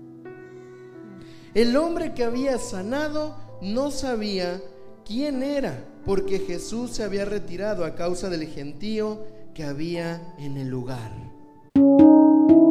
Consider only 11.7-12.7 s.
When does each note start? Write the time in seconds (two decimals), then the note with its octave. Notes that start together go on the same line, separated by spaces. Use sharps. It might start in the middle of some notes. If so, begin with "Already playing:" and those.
11.76 C#4
11.99 D#4
12.49 E4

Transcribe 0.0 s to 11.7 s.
El hombre que había sanado no sabía quién era, porque Jesús se había retirado a causa del gentío que había en el lugar.